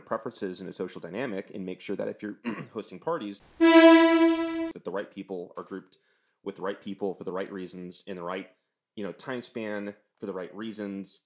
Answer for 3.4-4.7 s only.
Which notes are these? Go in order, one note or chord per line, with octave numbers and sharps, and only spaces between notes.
E4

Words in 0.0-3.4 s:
preferences in a social dynamic and make sure that if you're hosting parties